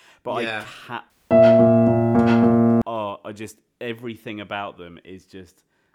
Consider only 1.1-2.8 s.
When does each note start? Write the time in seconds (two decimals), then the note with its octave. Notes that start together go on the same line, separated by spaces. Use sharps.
1.31 A#2 E5
1.59 A#2
1.87 A#2
2.15 A#2
2.42 A#2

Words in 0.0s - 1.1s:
But Yeah. I can't.